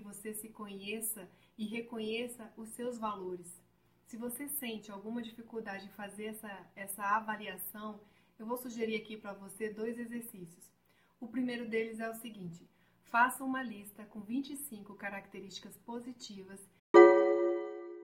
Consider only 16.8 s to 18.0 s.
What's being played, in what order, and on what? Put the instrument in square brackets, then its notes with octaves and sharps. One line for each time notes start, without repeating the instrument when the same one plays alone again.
[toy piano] F4 G#4 C#5 F#5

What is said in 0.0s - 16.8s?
você se conheça e reconheça os seus valores. Se você sente alguma dificuldade em fazer essa, essa avaliação, eu vou sugerir aqui para você dois exercícios. O primeiro deles é o seguinte: faça uma lista com 25 características positivas